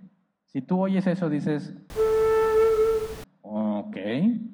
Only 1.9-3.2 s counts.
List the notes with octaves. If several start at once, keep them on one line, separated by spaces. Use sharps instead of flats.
A4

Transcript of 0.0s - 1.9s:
Si tú oyes eso, dices,